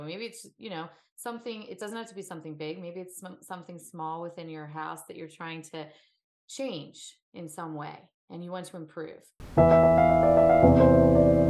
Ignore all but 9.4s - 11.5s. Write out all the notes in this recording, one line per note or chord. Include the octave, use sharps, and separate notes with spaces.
E2 E3 E5
E5
E5
F5
E5
D5
E5
F5
E2 C3 E3 E5
C5
D5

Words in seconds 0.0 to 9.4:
Maybe it's, you know, something, it doesn't have to be something big. Maybe it's something small within your house that you're trying to change in some way and you want to improve.